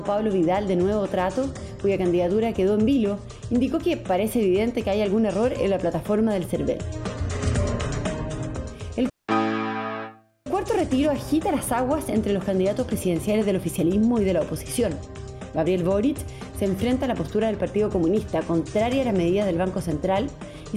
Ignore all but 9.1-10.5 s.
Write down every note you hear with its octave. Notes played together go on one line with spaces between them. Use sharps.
A2 A3 C#4 E4 G5 D#6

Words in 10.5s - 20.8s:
cuarto retiro agita las aguas entre los candidatos presidenciales del oficialismo y de la oposición. Gabriel Boric se enfrenta a la postura del Partido Comunista, contraria a las medidas del Banco Central, y